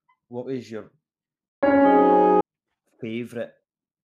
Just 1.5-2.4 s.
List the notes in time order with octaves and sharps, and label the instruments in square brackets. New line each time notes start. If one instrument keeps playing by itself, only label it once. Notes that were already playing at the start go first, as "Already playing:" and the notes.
[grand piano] C#4 C#5
[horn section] F#3 C4 D#4 G#4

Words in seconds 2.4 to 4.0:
favourite